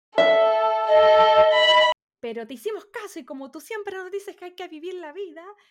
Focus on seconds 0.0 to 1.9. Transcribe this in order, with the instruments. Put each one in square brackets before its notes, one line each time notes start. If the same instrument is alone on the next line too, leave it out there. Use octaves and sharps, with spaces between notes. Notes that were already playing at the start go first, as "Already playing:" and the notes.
[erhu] A4 [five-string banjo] E5
[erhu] A4 [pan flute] D#5
[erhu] B5